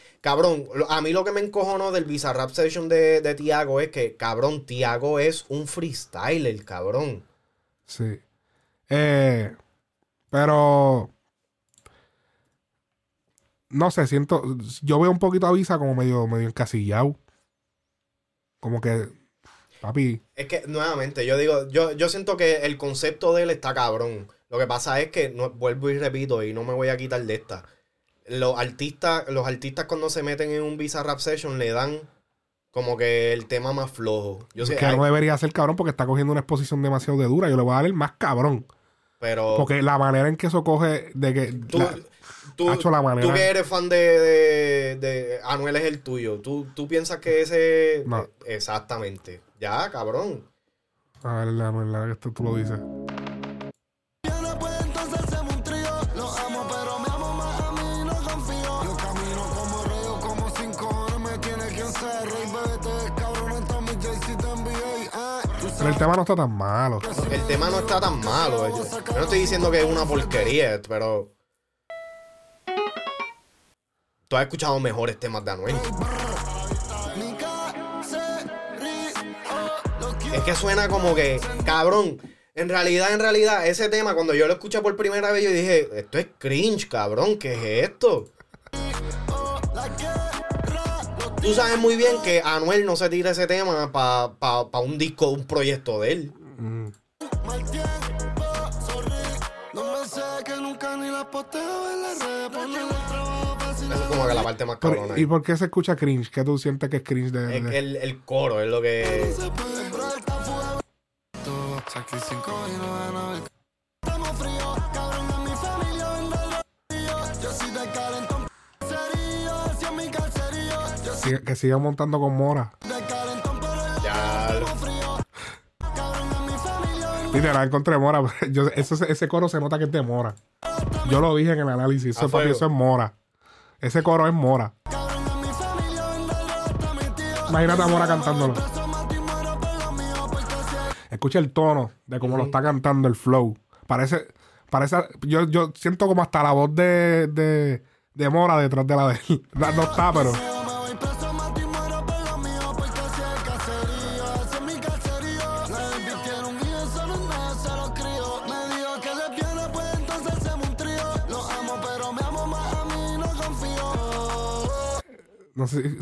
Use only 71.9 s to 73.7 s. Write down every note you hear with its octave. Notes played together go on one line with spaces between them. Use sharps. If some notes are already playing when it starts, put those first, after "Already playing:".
Already playing: E5
F#4
G#4
D#5
E5
C#5
A#4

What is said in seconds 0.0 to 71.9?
cabrón, a mí lo que me encojonó del Bizarrap Session de, de Tiago es que, cabrón, Tiago es un freestyler, cabrón. Sí. Eh, pero. No sé, siento. Yo veo un poquito a Visa como medio, medio encasillado. Como que. Papi. Es que, nuevamente, yo digo, yo, yo siento que el concepto de él está cabrón. Lo que pasa es que, no, vuelvo y repito, y no me voy a quitar de esta. Los artistas, los artistas cuando se meten en un Bizarrap Session le dan como que el tema más flojo. Yo sé, que hay- no debería ser cabrón porque está cogiendo una exposición demasiado de dura. Yo le voy a dar el más cabrón. pero... Porque la manera en que eso coge. De que. Tú, la- tú, Hacho, la manera- tú que eres fan de, de, de Anuel es el tuyo. ¿Tú, tú piensas que ese... No. eh, Exactamente. Ya, cabrón. a ver, la, la, esto tú lo dices. Pero el tema no está tan malo. El tema no está tan malo. Yo, yo no estoy diciendo que es una porquería, pero...